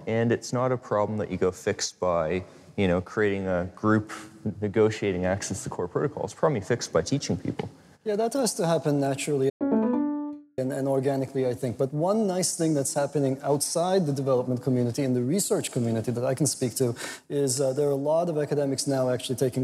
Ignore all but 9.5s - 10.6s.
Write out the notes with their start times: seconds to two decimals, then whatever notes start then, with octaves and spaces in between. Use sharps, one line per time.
9.61 C#4
9.72 A3
9.82 B3
9.93 D4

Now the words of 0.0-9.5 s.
And it's not a problem that you go fix by, you know, creating a group negotiating access to core protocols. It's a problem you fix by teaching people. Yeah, that has to happen naturally